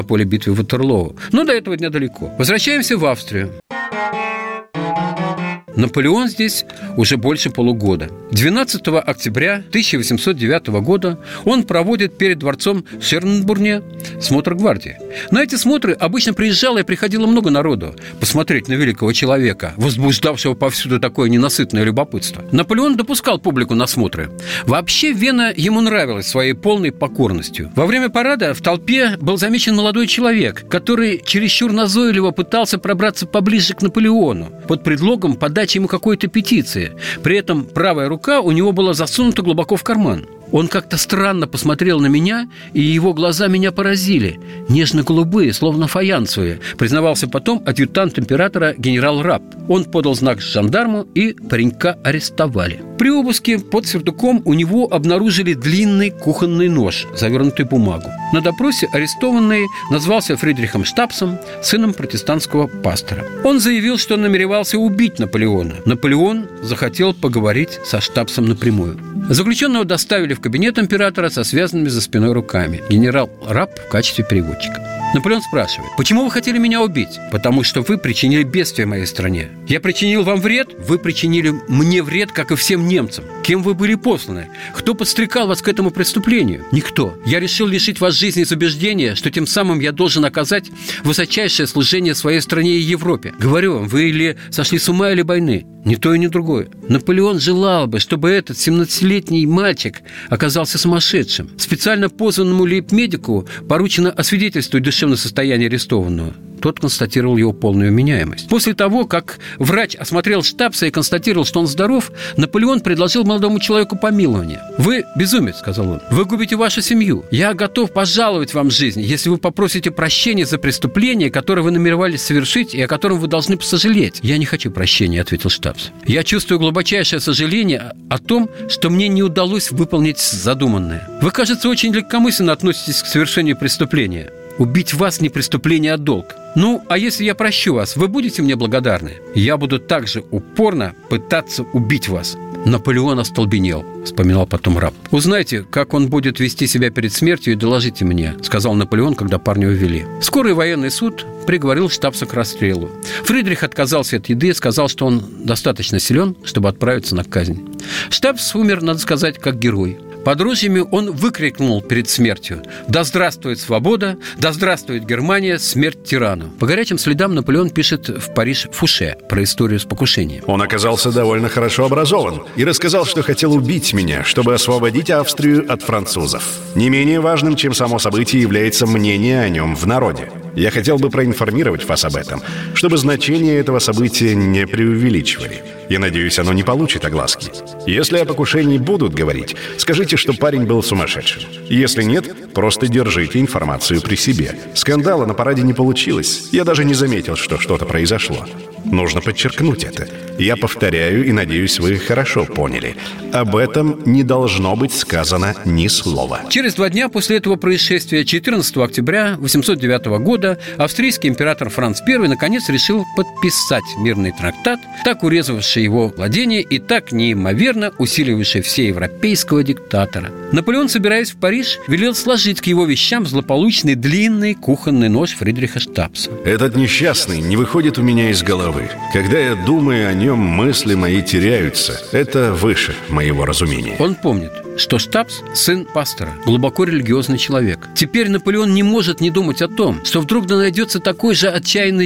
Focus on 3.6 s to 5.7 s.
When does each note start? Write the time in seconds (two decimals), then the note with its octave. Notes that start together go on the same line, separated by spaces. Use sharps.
3.71 A#3 C4
3.92 G#3 A#3
4.13 G3 A3
4.74 D3 E3
4.96 D#3 F3
5.16 E3 F#3
5.37 F3 G3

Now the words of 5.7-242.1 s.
Наполеон здесь уже больше полугода. 12 октября 1809 года он проводит перед дворцом в Шернбурне смотр гвардии. На эти смотры обычно приезжало и приходило много народу посмотреть на великого человека, возбуждавшего повсюду такое ненасытное любопытство. Наполеон допускал публику на смотры. Вообще Вена ему нравилась своей полной покорностью. Во время парада в толпе был замечен молодой человек, который чересчур назойливо пытался пробраться поближе к Наполеону под предлогом подачи ему какой-то петиции. При этом правая рука у него была засунута глубоко в карман. Он как-то странно посмотрел на меня, и его глаза меня поразили. Нежно-голубые, словно фаянсовые, признавался потом адъютант императора генерал Раб. Он подал знак жандарму, и паренька арестовали. При обыске под сюртуком у него обнаружили длинный кухонный нож, завернутый в бумагу. На допросе арестованный назвался Фридрихом Штабсом, сыном протестантского пастора. Он заявил, что намеревался убить Наполеона. Наполеон захотел поговорить со Штабсом напрямую. Заключенного доставили в кабинет императора со связанными за спиной руками. Генерал Раб в качестве переводчика. Наполеон спрашивает, почему вы хотели меня убить? Потому что вы причинили бедствие моей стране. Я причинил вам вред, вы причинили мне вред, как и всем немцам. Кем вы были посланы? Кто подстрекал вас к этому преступлению? Никто. Я решил лишить вас жизни из убеждения, что тем самым я должен оказать высочайшее служение своей стране и Европе. Говорю вам, вы или сошли с ума, или больны. Ни то и ни другое. Наполеон желал бы, чтобы этот 17-летний мальчик оказался сумасшедшим. Специально позванному лейб-медику поручено освидетельствовать душевное состояние арестованного. Тот констатировал его полную меняемость. После того, как врач осмотрел Штабса и констатировал, что он здоров, Наполеон предложил молодому человеку помилование. «Вы безумец»,— сказал он. «Вы губите вашу семью. Я готов пожаловать вам жизнь, если вы попросите прощения за преступление, которое вы намеревались совершить и о котором вы должны посожалеть». «Я не хочу прощения»,— ответил Штабс. «Я чувствую глубочайшее сожаление о том, что мне не удалось выполнить задуманное. Вы, кажется, очень легкомысленно относитесь к совершению преступления. Убить вас не преступление, а долг. Ну, а если я прощу вас, вы будете мне благодарны? Я буду также упорно пытаться убить вас. Наполеон остолбенел, вспоминал потом раб. «Узнайте, как он будет вести себя перед смертью и доложите мне», сказал Наполеон, когда парня увели. Скорый военный суд приговорил штабса к расстрелу. Фридрих отказался от еды и сказал, что он достаточно силен, чтобы отправиться на казнь. Штабс умер, надо сказать, как герой. Под ружьями он выкрикнул перед смертью «Да здравствует свобода! Да здравствует Германия! Смерть тирану!» По горячим следам Наполеон пишет в Париж Фуше про историю с покушением. Он оказался довольно хорошо образован и рассказал, что хотел убить меня, чтобы освободить Австрию от французов. Не менее важным, чем само событие, является мнение о нем в народе. Я хотел бы проинформировать вас об этом, чтобы значение этого события не преувеличивали. Я надеюсь, оно не получит огласки. Если о покушении будут говорить, скажите, что парень был сумасшедшим. Если нет, просто держите информацию при себе. Скандала на параде не получилось. Я даже не заметил, что что-то произошло. Нужно подчеркнуть это. Я повторяю и надеюсь, вы хорошо поняли. Об этом не должно быть сказано ни слова. Через два дня после этого происшествия, 14 октября 809 года, австрийский император Франц I наконец решил подписать мирный трактат, так урезавший его владение и так неимоверно усиливавший все европейского диктатора. Наполеон, собираясь в Париж, велел сложить к его вещам злополучный длинный кухонный нож Фридриха Штабса. Этот несчастный не выходит у меня из головы. Когда я думаю о нем, мысли мои теряются. Это выше моего разумения. Он помнит, что Штабс– сын пастора, глубоко религиозный человек. Теперь Наполеон не может не думать о том, что вдруг да найдется такой же отчаянный